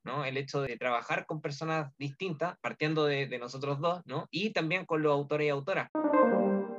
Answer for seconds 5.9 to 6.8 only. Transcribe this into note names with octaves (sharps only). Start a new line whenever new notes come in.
D#4
D4
C5
A#3
G3